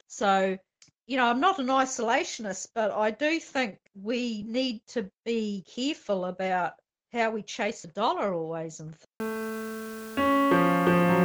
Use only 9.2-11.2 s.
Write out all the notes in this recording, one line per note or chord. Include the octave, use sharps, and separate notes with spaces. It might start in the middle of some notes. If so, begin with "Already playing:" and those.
Already playing: A3
C#4
F3
F3
F#3